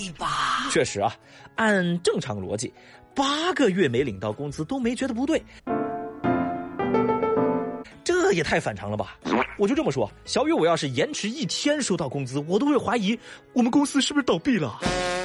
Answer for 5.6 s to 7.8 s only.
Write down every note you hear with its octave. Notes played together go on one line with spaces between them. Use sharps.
D3 A3 C4 F4
F2 D3 F3 C4 E4 F4
E2 B2 G3 G4
A4
A4
A4
C3 F3 B3 D4